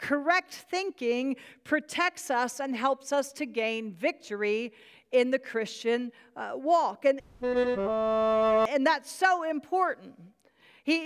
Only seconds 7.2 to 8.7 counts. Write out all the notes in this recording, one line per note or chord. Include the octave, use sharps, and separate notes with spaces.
B3
B3
B3
G3
A3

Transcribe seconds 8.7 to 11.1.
and that's so important. He,